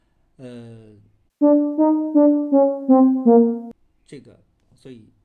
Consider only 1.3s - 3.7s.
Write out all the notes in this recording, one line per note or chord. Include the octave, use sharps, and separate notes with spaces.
D4
D#4
D4
C#4
C4
A#3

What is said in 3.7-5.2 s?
这个所以。